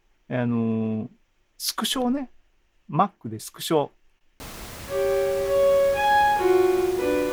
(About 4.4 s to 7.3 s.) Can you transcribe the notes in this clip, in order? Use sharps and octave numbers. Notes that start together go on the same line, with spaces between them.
G4 C#5
C#5
G#5
F4 F#4
D4 B4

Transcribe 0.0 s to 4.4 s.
あの、スクショをね、Mac でスクショ、